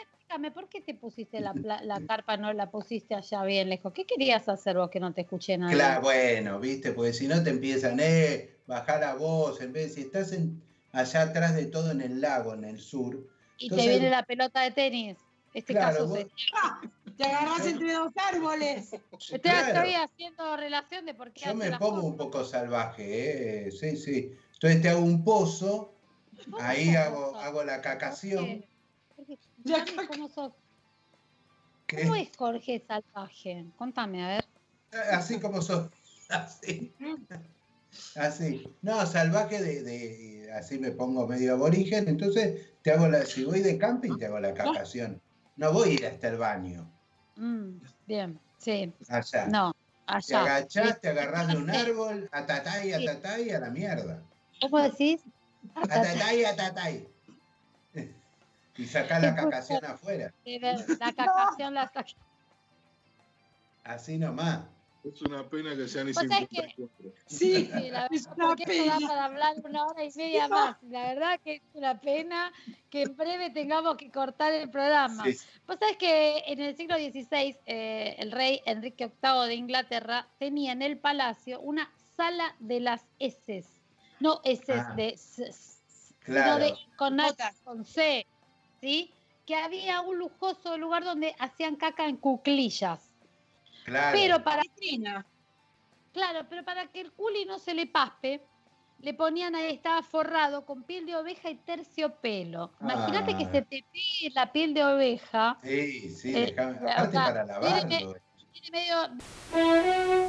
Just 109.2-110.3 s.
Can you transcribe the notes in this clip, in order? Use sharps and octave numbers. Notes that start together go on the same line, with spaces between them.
E4
F#4